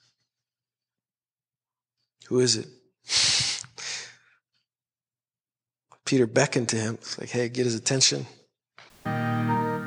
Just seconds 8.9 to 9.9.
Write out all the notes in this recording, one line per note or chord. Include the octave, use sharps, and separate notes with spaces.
A#2 D#3 G3 D#5 G5
D#4 A#4